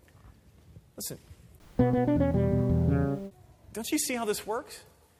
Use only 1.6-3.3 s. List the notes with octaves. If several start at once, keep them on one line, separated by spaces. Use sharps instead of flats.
B2 B3
B2 B3
D4
E2 C#4
B2 G3
B2
E2
C#3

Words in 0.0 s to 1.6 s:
Listen,